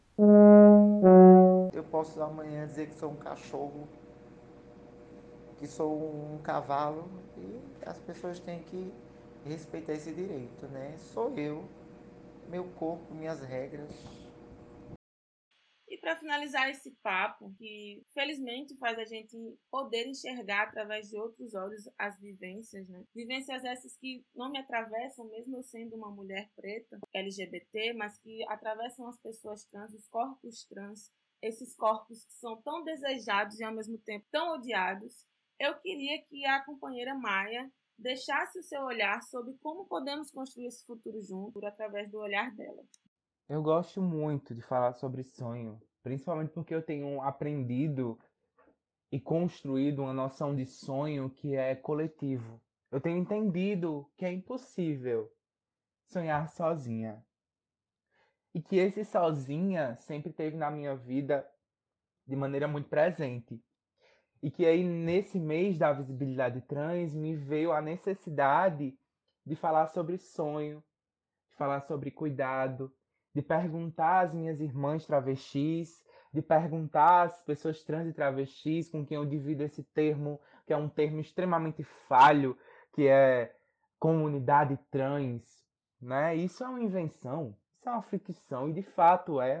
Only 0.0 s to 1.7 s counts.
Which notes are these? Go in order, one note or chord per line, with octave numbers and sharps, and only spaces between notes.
G#3
F#3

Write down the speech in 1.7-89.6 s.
eu posso amanhã dizer que sou um cachorro que sou um cavalo e as pessoas têm que respeitar esse direito, né? Sou eu, meu corpo, minhas regras. E para finalizar esse papo, que felizmente faz a gente poder enxergar através de outros olhos as vivências, né? Vivências essas que não me atravessam, mesmo eu sendo uma mulher preta, LGBT, mas que atravessam as pessoas trans, os corpos trans, esses corpos que são tão desejados e ao mesmo tempo tão odiados, eu queria que a companheira Maia deixasse o seu olhar sobre como podemos construir esse futuro junto através do olhar dela. Eu gosto muito de falar sobre sonho, principalmente porque eu tenho aprendido e construído uma noção de sonho que é coletivo. Eu tenho entendido que é impossível sonhar sozinha. E que esse sozinha sempre teve na minha vida de maneira muito presente. E que aí, nesse mês da visibilidade trans, me veio a necessidade de falar sobre sonho, de falar sobre cuidado, de perguntar às minhas irmãs travestis, de perguntar às pessoas trans e travestis com quem eu divido esse termo, que é um termo extremamente falho, que é comunidade trans, né? Isso é uma invenção, isso é uma ficção e de fato é